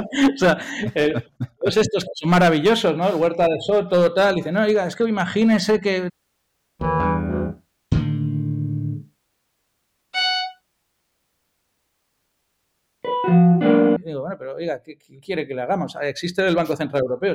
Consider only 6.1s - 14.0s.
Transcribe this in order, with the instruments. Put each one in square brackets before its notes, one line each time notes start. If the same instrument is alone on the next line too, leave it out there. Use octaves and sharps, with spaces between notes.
[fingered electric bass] D#2 [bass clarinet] E3
[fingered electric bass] E2 G2
[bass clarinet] D2
[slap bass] A2 D3 D#3 G#3
[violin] F#5
[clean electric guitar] B4
F3 F#4
F#3 G#3 A#3 B3 D4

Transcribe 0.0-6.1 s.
O sea, eh, todos estos que son maravillosos, ¿no? El Huerta de Sol, todo tal. Dice, no, oiga, es que imagínese que.